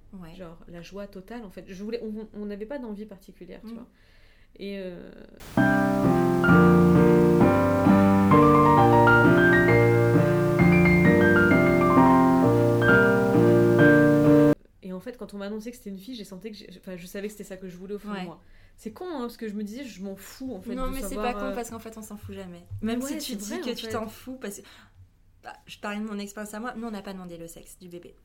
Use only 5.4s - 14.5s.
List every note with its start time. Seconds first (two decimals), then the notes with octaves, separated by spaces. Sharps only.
5.57 C3 G3 D4 G6
6.03 C3 F3 C4
6.44 F6
6.48 F2 D3 F3 A#3 D6
6.95 D3 F3 A#3
7.40 G2 G3 C4
7.85 G2 G3 D4
8.31 D3 A#3 D4 C6
8.42 D6
8.55 C6
8.65 A#5
8.77 A#2 A#3 D4 G5
8.92 A#5
9.07 F6
9.22 C3 F3 D4
9.38 G6
9.53 A#6
9.68 A#2 A#3 D4 C7
10.14 D3 F3 D4
10.59 F2 D3 F3 C7
10.72 D7
10.85 C7
11.05 G2 F3 A#3 D4 A#6
11.21 G6
11.36 F6
11.51 C3 F3 D4 C7
11.66 C7
11.81 D6
11.90 C6
11.96 C3 F3 C4 A#5
12.06 C6
12.43 A#2 A#3 D4
12.82 G6
12.88 C3 G3 A#3 F6
13.33 A#2 F3 A#3 D4
13.79 D3 A#3 D4 G6
14.24 D3 A#3 D4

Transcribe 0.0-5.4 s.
Ouais. Genre la joie totale en fait. Je voulais, on n'avait pas d'envie particulière, tu Mhm. vois. Et, euh,